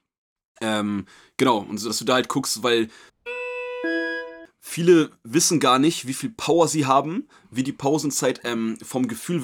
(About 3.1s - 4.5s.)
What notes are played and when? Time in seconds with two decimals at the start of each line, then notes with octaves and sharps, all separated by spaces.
3.26 B4 E7
3.84 E4 G#6